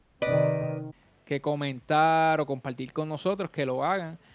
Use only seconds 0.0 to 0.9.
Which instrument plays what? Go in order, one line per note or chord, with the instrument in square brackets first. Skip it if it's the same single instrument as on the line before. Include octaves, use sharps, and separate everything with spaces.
[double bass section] C3 D#3 [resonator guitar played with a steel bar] B4 D5 D#5